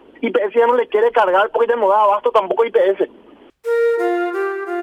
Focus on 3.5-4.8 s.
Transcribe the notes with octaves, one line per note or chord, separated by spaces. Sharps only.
A#4
F4
G4
F4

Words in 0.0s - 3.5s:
IPS ya no le quiere cargar porque no da abasto tampoco IPS.